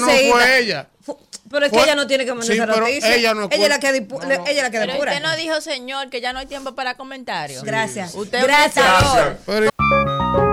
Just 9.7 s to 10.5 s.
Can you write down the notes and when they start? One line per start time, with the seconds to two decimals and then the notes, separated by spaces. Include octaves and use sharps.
9.79 C#2 D6 E6
9.91 C#5
10.06 C#3 D#6
10.20 B1 A#5
10.34 F1 B1 F2 G#4 C#5